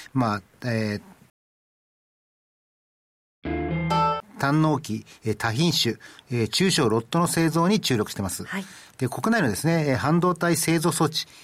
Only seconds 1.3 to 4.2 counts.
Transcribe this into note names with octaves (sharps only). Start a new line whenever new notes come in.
D#2 D3 E4 F4
E3 C5
A4 D5 G5